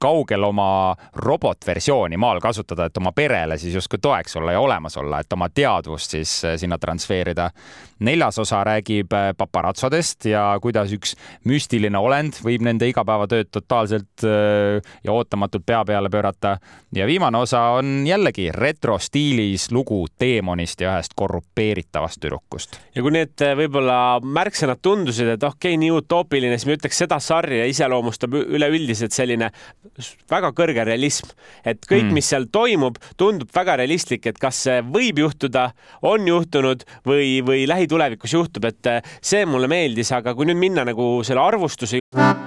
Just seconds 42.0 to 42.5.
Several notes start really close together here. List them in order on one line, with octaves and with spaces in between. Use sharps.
C3 D4 G3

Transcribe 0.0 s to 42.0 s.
kaugel oma robotversiooni maal kasutada, et oma perele siis justkui toeks olla ja olemas olla, et oma teadvust siis eh, sinna transferida. neljas osa räägib eh, paparatsodest ja kuidas üks müstiline olend võib nende igapäevatööd totaalselt eh, ja ootamatult pea peale pöörata. ja viimane osa on jällegi retrostiilis lugu teemonist ja ühest korrupeeritavast tüdrukust. ja kui need võib-olla märksõnad tundusid, et okei okay,, nii utoopiline, siis ma ütleks, seda sarja iseloomustab üleüldiselt selline väga kõrge realism. et kõik mm., mis seal toimub, tundub väga realistlik, et kas see võib juhtuda, on juhtunud või, või lähitulevikus juhtub, et eh, see mulle meeldis, aga kui nüüd minna nagu selle arvustuse